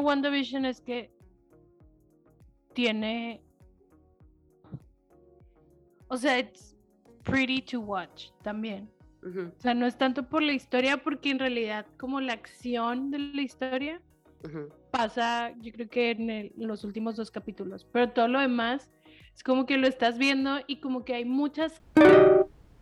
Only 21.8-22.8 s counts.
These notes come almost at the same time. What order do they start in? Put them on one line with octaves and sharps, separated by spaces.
D#4 D5 F#4 G4 D#5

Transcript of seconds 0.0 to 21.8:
WandaVision es que tiene, o sea, it's pretty to watch también. O sea, no es tanto por la historia, porque en realidad como la acción de la historia pasa, yo creo que en, los últimos dos capítulos, pero todo lo demás es como que lo estás viendo y como que hay muchas